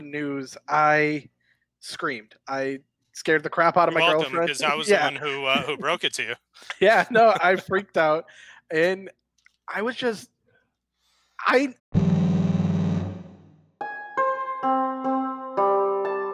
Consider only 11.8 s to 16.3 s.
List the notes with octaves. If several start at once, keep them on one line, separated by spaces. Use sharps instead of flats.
G2 D#3 F3 G3
G#5
C5
C4
C4
G3
A5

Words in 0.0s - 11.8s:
news, I screamed. I scared the crap out of You're my welcome, girlfriend because I was yeah. the one who uh, who broke it to you. yeah, no, I freaked out, and I was just, I